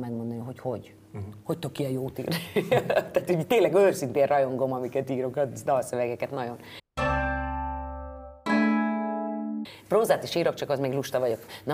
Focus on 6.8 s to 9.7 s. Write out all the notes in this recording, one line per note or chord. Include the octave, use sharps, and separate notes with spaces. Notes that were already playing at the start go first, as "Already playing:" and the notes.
C#2 C4 D5 A5
A3 D4 E4 G#4 G#5